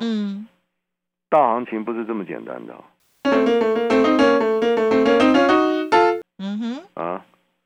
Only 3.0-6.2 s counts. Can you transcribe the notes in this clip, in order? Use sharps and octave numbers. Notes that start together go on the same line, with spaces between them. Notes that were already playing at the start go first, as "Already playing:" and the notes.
C#4
A3 C4
A#3
A3
A#3
A3 C4
C4 D#4
A#3 C#4
A3
A#3
A3
A3 C4
A#3 C#4
C4 D#4
C#4 F4
D#4 F#4
F4 A4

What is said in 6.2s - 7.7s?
嗯哼，啊，